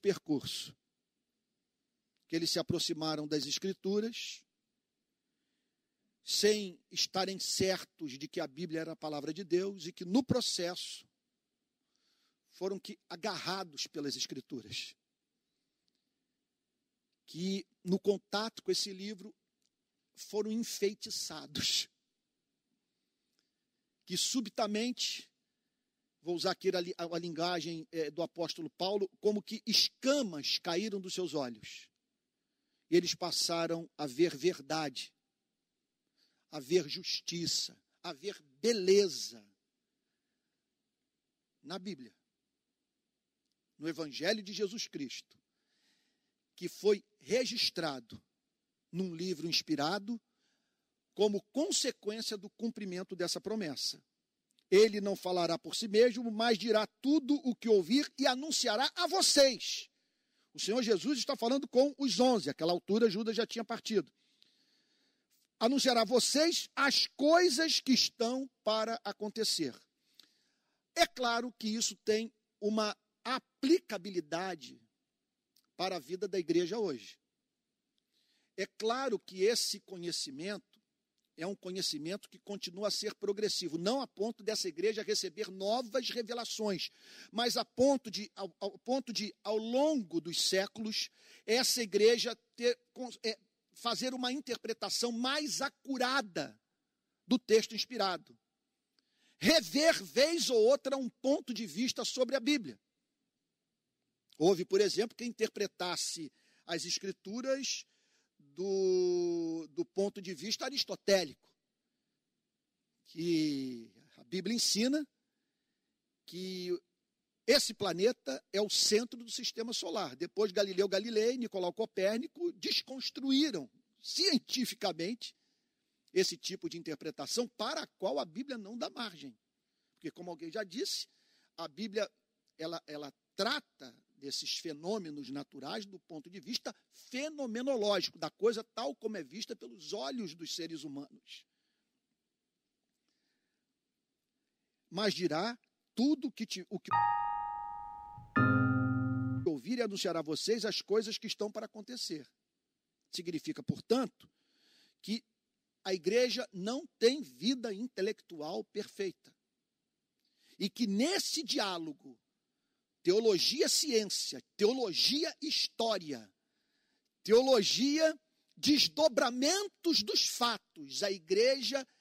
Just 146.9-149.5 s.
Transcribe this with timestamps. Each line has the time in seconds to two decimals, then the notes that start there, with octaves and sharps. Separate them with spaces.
146.91 G#5 A#5 D#6
148.36 G#2 B2 C4 D#6 F6 A6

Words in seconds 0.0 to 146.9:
percurso: que eles se aproximaram das Escrituras, sem estarem certos de que a Bíblia era a palavra de Deus e que no processo foram que agarrados pelas Escrituras. Que no contato com esse livro foram enfeitiçados. Que subitamente vou usar aqui a, a linguagem é, do apóstolo Paulo, como que escamas caíram dos seus olhos. E eles passaram a ver verdade, a ver justiça, a ver beleza na Bíblia, no Evangelho de Jesus Cristo, que foi registrado num livro inspirado como consequência do cumprimento dessa promessa. Ele não falará por si mesmo, mas dirá tudo o que ouvir e anunciará a vocês. O Senhor Jesus está falando com os onze, aquela altura Judas já tinha partido. Anunciará a vocês as coisas que estão para acontecer. É claro que isso tem uma aplicabilidade para a vida da igreja hoje. É claro que esse conhecimento é um conhecimento que continua a ser progressivo, não a ponto dessa igreja receber novas revelações, mas a ponto de, ao, ao ponto de ao longo dos séculos, essa igreja ter, é, fazer uma interpretação mais acurada do texto inspirado. Rever, vez ou outra, um ponto de vista sobre a Bíblia. Houve, por exemplo, quem interpretasse as Escrituras do, do ponto de vista aristotélico, que a Bíblia ensina que esse planeta é o centro do sistema solar. Depois Galileu Galilei, Nicolau Copérnico desconstruíram cientificamente esse tipo de interpretação para a qual a Bíblia não dá margem. Porque como alguém já disse, a Bíblia ela, ela trata desses fenômenos naturais do ponto de vista fenomenológico, da coisa tal como é vista pelos olhos dos seres humanos. Mas dirá tudo que te, o que